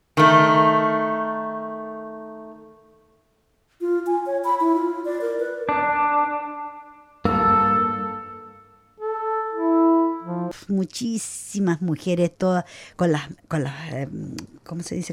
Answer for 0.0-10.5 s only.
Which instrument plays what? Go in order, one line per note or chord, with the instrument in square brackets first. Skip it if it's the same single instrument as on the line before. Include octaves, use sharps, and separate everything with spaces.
[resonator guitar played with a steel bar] D#3 A3
[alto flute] F4
G#5
C#5
B5
E4
F4
D5
A#4
B4
[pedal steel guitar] D4
[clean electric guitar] G2 A#3 [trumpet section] A4 [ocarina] E6
[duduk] A4
E4
F3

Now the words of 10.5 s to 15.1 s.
muchísimas mujeres, todas con las, con las eh, ¿cómo se dice?